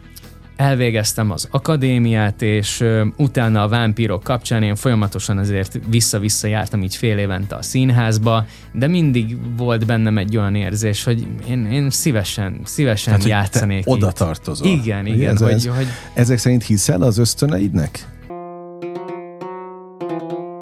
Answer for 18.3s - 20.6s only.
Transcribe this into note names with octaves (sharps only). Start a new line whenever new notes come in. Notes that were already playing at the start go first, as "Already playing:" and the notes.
Already playing: F3
F3
F#3
F3
F#3
F3
E3
E3
F3